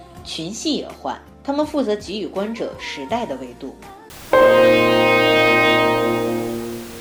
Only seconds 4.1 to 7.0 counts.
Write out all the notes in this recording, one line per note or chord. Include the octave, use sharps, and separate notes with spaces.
A#2 C4 D#4 C5